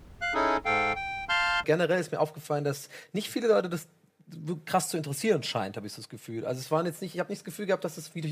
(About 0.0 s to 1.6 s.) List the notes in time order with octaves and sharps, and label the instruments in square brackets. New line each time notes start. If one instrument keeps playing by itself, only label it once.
[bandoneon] F5 F#6
C#4 D#4 E4 G#4 A4
G#2 A4 F5 G5
G5
F5 A5 C6 F6 G6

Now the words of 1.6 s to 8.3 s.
generell ist mir aufgefallen, dass nicht viele Leute das krass zu interessieren scheint, habe ich so das Gefühl. Also es waren jetzt nicht, ich habe nicht das Gefühl gehabt, dass es wie durch